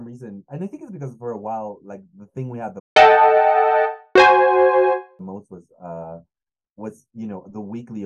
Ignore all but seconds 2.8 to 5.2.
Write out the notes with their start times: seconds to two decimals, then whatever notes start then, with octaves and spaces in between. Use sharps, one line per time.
2.96 A4 D#5 F#5 G5 A5
4.15 F#4 C5 G#5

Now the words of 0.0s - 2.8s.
reason and i think it's because for a while like the thing we had the